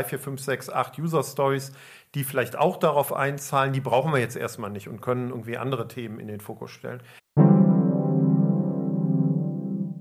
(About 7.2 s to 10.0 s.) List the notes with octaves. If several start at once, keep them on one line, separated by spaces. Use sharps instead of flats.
D3 E3 F#3 G3 C4